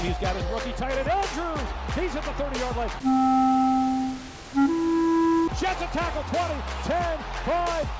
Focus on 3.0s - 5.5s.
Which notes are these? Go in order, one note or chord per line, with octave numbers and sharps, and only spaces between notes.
C4
C#4
E4